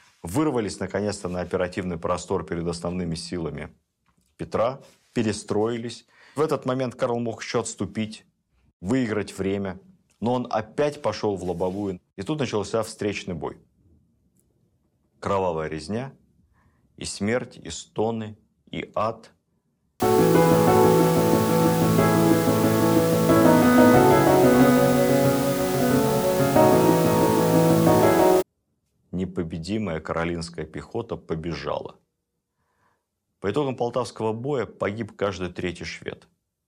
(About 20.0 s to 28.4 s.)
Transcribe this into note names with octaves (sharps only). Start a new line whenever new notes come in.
A2 F#4 A4
E3
E3 G#4 B4
A2
A2 F#4 A4
E3
E3
A2
A2
E3
E3
A2
A2 E4 G#4
E3
E3
A2
A2
E3
E3
A2
A2 C#4 E4
E3 B3 D#4
E3 B3
A2 B3 D#4
C#3 F#4 A4
F#3 E4 G#4
F#3 D#4 F#4
C#3 B3
C#4
C#3 B3
F#3
F#3
C#3
C#3
F#3
F#3
C#3
B3
C#3 A3
F#3
F#3
C#3
A2 D#4 F#4
E3
E3
A2
A2
E3
E3
A2
A2 D#4 F#4
F#3 E4 G#4
F#3 D#4 F#4